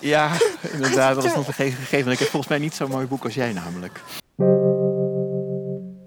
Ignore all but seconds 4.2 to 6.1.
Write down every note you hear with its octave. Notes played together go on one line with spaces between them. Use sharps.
C#3 F#3 G4 C5 D#5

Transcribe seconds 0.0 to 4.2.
Ja, inderdaad, dat is nog een ge- gegeven. Ik heb volgens mij niet zo'n mooi boek als jij namelijk.